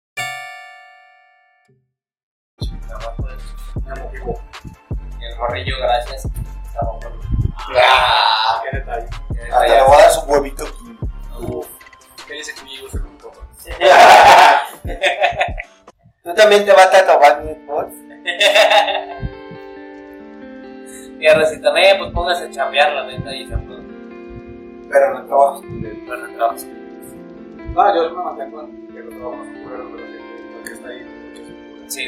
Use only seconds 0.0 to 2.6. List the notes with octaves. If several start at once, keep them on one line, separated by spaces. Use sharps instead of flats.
D5 F5 F#5 D6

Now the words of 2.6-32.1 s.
chico. Nada más por motivó. el morrillo, gracias. Ah, Qué detalle. hasta le voy a dar su huevito aquí. ¿Qué dice que mi hijo se me toma? ¿Tú también te vas a tatuar mi esposo? Y a pues pónganse a chambear, la neta, y se puede. Pero no trabajas. Pero no trabajas. No, yo me mantengo en que los trabajos Sí,